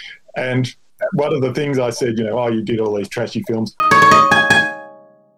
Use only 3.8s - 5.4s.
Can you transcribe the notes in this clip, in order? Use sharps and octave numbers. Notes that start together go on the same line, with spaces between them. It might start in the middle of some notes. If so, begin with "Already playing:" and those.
Already playing: D#5
C#5
C#5
D#5
G#5
G#5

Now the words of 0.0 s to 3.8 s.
And one of the things I said, you know, oh, you did all these trashy films.